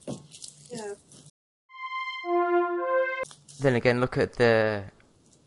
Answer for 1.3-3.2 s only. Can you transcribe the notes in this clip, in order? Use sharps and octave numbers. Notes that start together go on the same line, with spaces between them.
C6
F4
C5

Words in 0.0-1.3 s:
yeah,